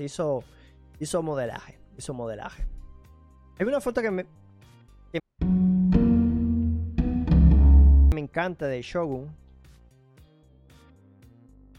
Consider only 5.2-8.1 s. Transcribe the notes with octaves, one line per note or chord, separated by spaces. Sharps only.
F#3
E2 A#3
D#2 B3
C#2 E3
C#2